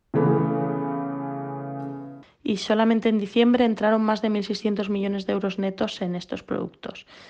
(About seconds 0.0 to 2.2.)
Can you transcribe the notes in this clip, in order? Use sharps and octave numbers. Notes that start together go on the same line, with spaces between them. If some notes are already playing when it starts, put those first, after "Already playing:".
C#3 E3 A3 B3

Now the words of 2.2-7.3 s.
y solamente en diciembre entraron más de 1.600 millones de euros netos en estos productos.